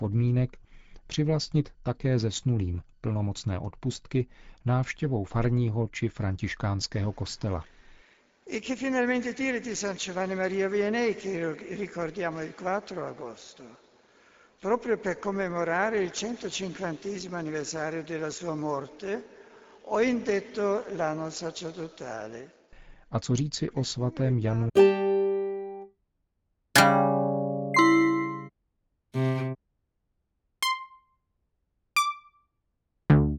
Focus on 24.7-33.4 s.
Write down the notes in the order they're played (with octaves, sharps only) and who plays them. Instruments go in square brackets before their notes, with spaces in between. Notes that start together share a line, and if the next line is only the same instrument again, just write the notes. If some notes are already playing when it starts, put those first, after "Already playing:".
[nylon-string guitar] G3 G4 G5 A5
[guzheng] C#3 G3
[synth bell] E4 C6 C7
[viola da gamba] C3
[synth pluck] C6
D6
D2